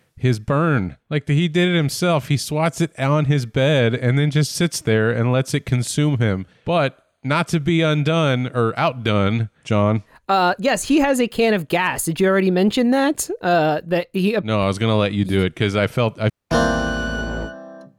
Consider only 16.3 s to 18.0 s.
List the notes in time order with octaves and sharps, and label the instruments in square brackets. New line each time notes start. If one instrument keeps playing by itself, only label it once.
[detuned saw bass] A1 [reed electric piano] D#2 A#3 [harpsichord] E3 G3 C4 [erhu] F#6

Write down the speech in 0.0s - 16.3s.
his burn. Like he did it himself. He swats it on his bed and then just sits there and lets it consume him. But not to be undone or outdone, John. Uh, yes, he has a can of gas. Did you already mention that? Uh, that he No, I was gonna let you do it because I felt I